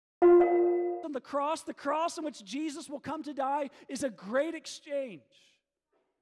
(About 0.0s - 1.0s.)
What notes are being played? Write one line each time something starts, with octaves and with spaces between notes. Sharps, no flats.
F4 F5
A#4 C#5 F5